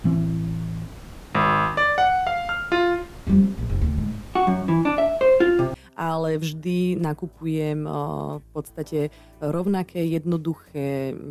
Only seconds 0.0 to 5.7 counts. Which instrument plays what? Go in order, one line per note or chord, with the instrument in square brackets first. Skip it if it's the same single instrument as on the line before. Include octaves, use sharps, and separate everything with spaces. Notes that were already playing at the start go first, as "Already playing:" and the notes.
[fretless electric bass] A1 E3 C4
[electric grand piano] G#1
D5
F#5
F5
F6
F4
[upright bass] F2 G3
F#2
A#1
F1
D2
G#2
[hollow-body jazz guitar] F#4
F#2
E3
D4
E5
C5
F4
C3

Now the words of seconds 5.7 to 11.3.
ale vždy nakupujem v podstate rovnaké, jednoduché,